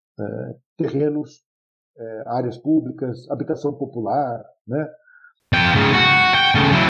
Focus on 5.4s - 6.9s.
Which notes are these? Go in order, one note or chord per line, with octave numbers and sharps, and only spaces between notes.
F2 G5
G#2 C#3
F#4
G5
C#3 A3
F#3 E4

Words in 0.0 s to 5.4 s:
é, terrenos, é, áreas públicas, habitação popular, né?